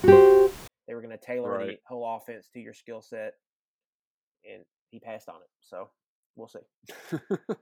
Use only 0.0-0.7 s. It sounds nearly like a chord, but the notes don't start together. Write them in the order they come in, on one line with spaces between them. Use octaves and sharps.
F#4 G4 C5